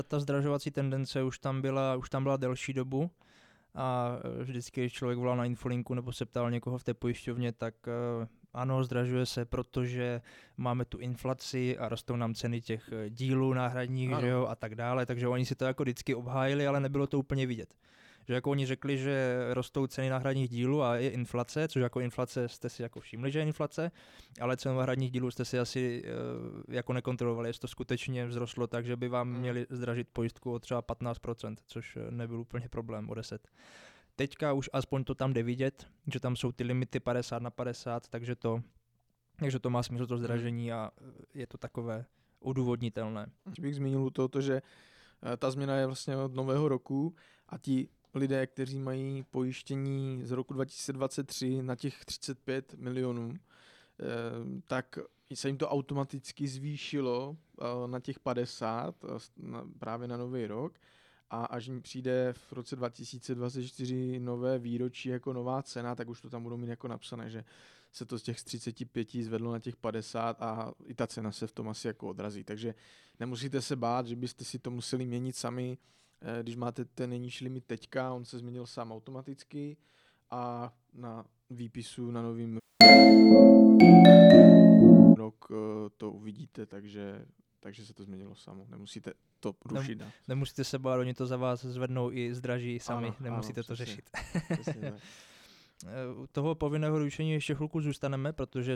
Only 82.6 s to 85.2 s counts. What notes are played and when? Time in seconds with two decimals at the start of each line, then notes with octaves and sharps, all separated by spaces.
82.80 A3 C4 E4 A4 C#5 F5
83.31 A3 C4 E4 A4 C#5
83.80 F3 A3 C#4 F4 F#5
84.05 D5
84.30 F3 A3 C#4 F4 D#5
84.80 A#2 F3 A3 C#4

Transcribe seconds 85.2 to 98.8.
rok eh, to uvidíte, takže, takže se to změnilo samo. Nemusíte to rušit. Nem, nemusíte se bát, oni to za vás zvednou i zdraží sami, ano, nemusíte ano, to přesně, řešit. Přesně U toho povinného ručení ještě chvilku zůstaneme, protože